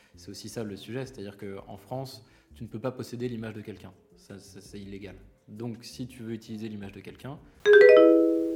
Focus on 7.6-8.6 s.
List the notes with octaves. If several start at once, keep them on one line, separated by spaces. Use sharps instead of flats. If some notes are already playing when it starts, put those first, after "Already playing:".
G#4
G4
B4
D#5
E4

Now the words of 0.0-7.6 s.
c'est aussi ça le sujet, c'est-à-dire qu'en France, tu ne peux pas posséder l'image de quelqu'un, ça, c'est illégal. Donc, si tu veux utiliser l'image de quelqu'un,